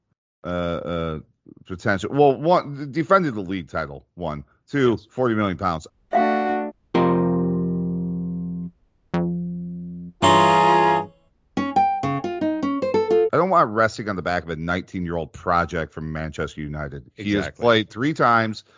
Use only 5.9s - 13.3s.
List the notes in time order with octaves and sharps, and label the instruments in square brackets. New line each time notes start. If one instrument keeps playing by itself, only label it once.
[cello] A3 D4 [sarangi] F#4 [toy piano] E5 F5
[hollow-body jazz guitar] F2 C3 F4 G4 A#4 C6
[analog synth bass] F2
[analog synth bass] G2 [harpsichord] E3 C#4 C6 [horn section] F4 G#4 [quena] A#5
[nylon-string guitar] C#4
G5
C#3
F4
D#4
C#4
C5
A4
F4